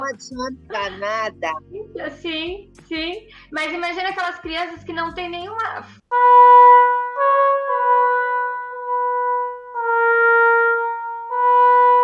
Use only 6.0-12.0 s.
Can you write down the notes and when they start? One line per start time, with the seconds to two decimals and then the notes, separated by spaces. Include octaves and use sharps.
6.14 B4
7.18 C#5
7.70 B4
8.73 B4
9.77 A#4
11.33 B4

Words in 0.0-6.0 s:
Não adianta nada. Sim, sim. Mas imagina aquelas crianças que não tem nenhuma.